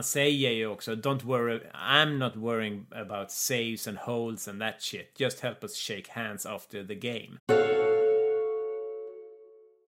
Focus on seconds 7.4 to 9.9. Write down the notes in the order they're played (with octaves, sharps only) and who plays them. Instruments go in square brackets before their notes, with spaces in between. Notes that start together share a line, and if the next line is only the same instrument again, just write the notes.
[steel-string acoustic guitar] F#4 A4 C#5 F5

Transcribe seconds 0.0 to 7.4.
säger ju också Don't worry, I'm not worrying about saves and holds and that shit. Just help us shake hands after the game.